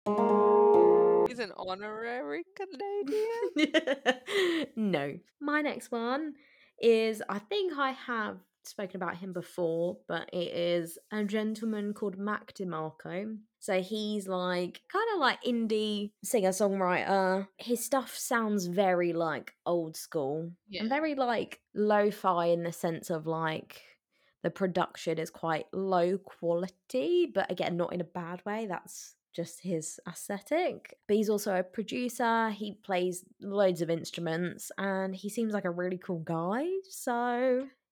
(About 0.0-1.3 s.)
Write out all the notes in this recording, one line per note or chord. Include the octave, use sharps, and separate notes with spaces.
G#3
A#3
G#3
F3